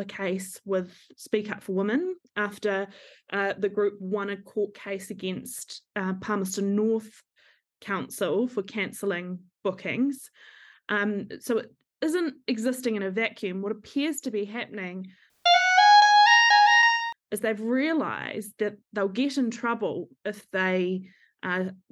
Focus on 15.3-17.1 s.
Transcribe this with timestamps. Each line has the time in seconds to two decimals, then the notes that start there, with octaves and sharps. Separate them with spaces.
15.45 F5
15.54 F#5
15.78 G#5
16.02 G#5
16.26 A#5
16.50 G#5
16.67 A#5
16.82 A#5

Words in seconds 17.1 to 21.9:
is they've realised that they'll get in trouble if they, uh,